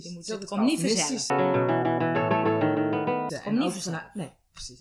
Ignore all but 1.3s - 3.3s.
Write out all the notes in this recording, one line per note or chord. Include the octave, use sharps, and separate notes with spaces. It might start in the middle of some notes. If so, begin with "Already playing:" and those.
Already playing: C#3 B3 F#4 A4
F#3
B2
E3
E3
E3
A2 A4 C#5
A3 A4 C#5
A2 A4 C#5
D#3
D#3
B3
B3